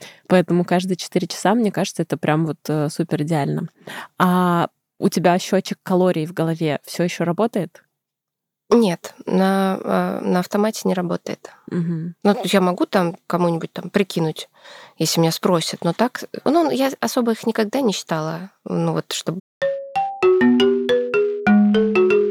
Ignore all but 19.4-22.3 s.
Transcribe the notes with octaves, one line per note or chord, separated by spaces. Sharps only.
C#5
G5
F#4
B3
G4
B4
G#4
G#3
A4
F#4
G#4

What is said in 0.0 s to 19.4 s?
Поэтому каждые 4 часа, мне кажется, это прям вот э, супер идеально. А у тебя счетчик калорий в голове все еще работает? Нет, на, а, на автомате не работает. Угу. Ну, я могу там кому-нибудь там прикинуть, если меня спросят, но так, ну, я особо их никогда не считала, ну, вот, чтобы